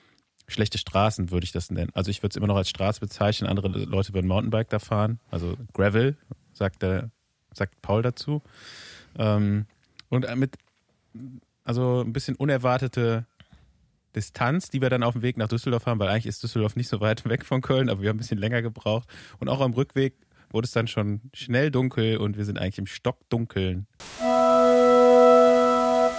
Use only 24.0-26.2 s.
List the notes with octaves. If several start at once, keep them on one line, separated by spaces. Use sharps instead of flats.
B3 E5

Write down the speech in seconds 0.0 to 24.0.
schlechte Straßen, würde ich das nennen. Also ich würde es immer noch als Straße bezeichnen. Andere Leute würden Mountainbike da fahren, also Gravel, sagt der, sagt Paul dazu. Ähm, und mit, also ein bisschen unerwartete Distanz, die wir dann auf dem Weg nach Düsseldorf haben, weil eigentlich ist Düsseldorf nicht so weit weg von Köln, aber wir haben ein bisschen länger gebraucht. Und auch am Rückweg wurde es dann schon schnell dunkel und wir sind eigentlich im Stockdunkeln.